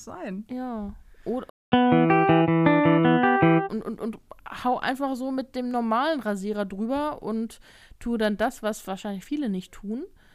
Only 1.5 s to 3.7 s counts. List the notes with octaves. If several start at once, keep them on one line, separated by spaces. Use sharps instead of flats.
B3
E3
G4
E3
E3
D4
E3
B3
G4
E3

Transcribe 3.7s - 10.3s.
und, und, und hau einfach so mit dem normalen Rasierer drüber und tue dann das, was wahrscheinlich viele nicht tun.